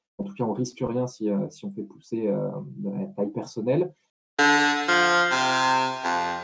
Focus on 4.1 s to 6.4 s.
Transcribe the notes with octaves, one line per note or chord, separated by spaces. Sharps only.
D3
F3
C3
F2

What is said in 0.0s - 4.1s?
En tout cas, on risque rien si, euh, si on fait pousser euh, la taille personnelle.